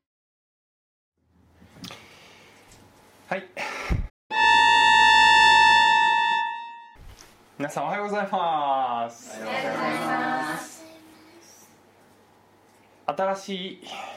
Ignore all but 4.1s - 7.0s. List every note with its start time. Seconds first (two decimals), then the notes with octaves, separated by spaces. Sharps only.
4.35 A5 A#5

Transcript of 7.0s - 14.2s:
皆さんおはようございます。新しい